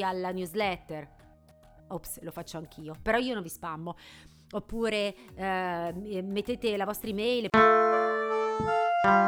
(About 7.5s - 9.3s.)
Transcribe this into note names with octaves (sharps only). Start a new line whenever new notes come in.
A3 F4
D5
A4
F5
G3 F4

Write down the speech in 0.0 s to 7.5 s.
alla newsletter. Ops, lo faccio anch'io, però io non vi spammo oppure eh, mettete la vostra email e